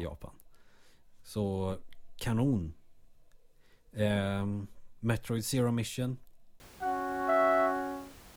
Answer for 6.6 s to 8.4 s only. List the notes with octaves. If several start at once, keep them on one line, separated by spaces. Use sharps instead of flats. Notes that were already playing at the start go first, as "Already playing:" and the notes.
C#4 F#4 F#5
E5